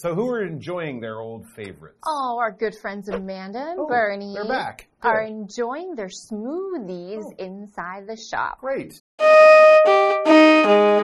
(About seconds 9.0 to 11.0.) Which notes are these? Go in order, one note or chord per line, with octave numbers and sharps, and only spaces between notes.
D#5
G4
D#4
G#3